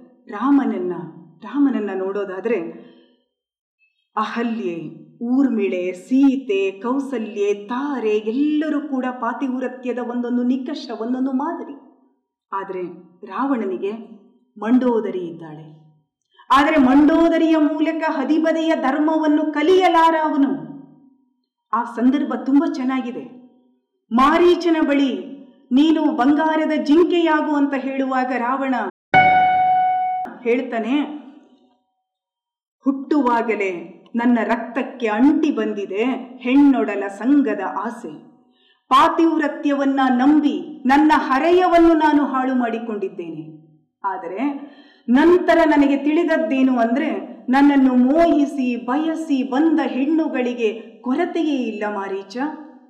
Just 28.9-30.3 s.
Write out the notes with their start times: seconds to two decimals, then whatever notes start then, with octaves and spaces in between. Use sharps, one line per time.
29.14 F#5